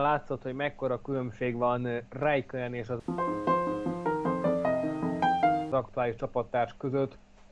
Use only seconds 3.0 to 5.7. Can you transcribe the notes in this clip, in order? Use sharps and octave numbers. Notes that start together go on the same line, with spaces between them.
F3
C5
G#2
F3 C5
G#2
F3
D#3 A#4
F2 C5
F2 D5
C3 D#5
D#3
F2
F2 G5
D#3 F5